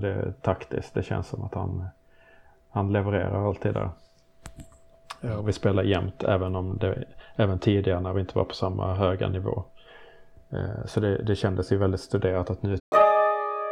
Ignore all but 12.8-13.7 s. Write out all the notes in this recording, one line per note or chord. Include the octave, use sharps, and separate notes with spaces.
G#4 D5 D#5 D#6